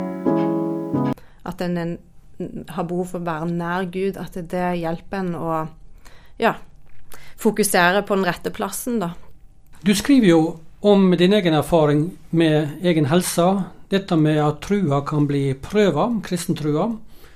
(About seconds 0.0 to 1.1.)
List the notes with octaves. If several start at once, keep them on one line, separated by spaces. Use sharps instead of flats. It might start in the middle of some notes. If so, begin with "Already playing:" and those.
Already playing: F#3 C#4 E4
E3 G#3 C#4 E4
C#3 G#3 B3 E4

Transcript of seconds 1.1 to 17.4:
at en, en, har behov for å være nær Gud, at det hjelper en å ja, fokusere på den rette plassen, da. Du skriver jo om din egen erfaring med egen helse. Dette med at trua kan bli prøva, kristentrua.